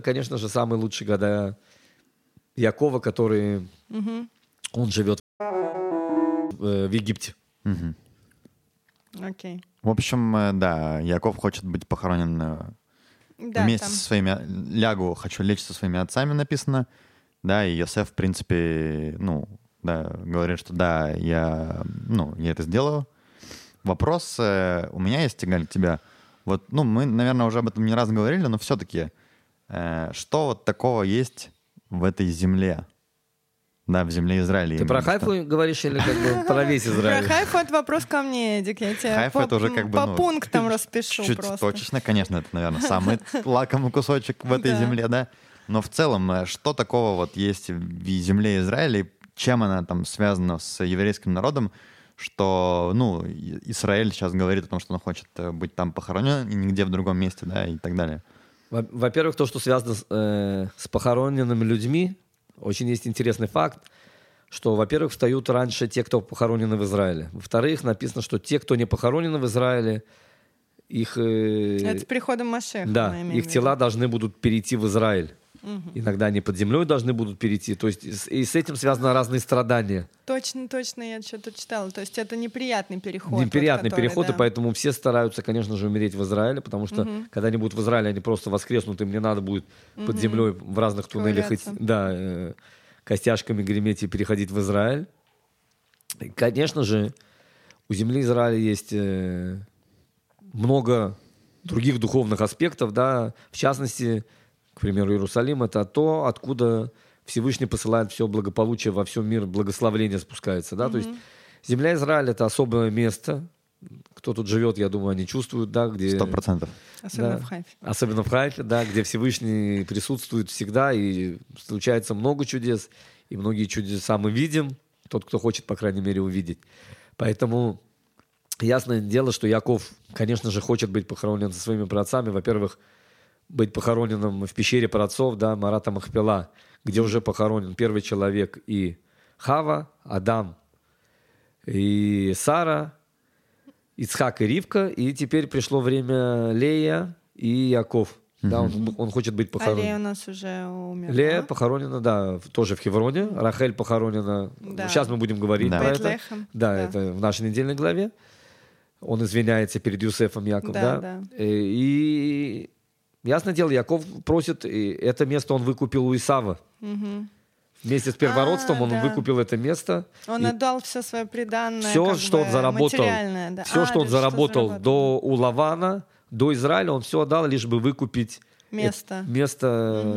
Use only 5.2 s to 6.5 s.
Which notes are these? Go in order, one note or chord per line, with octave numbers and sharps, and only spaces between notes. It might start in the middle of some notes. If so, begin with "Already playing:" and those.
G#3
F#3
E3
F#3
E3 E4
D#4
E4